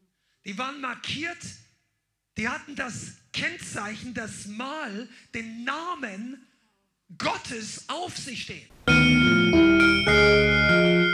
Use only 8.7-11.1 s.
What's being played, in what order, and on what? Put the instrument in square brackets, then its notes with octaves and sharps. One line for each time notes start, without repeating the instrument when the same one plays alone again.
[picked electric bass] D2 D#3 [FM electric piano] B3 [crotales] F6 C#7 D#7
[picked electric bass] A2 F3
[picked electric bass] D#1 G3 [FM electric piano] E4
[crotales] F6 D7
[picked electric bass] D2 [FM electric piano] G#4 D#5 [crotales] F#6 C7
[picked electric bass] F3 [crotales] F6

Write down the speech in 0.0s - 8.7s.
Die waren markiert. Die hatten das Kennzeichen, das Mal, den Namen Gottes auf sich stehen.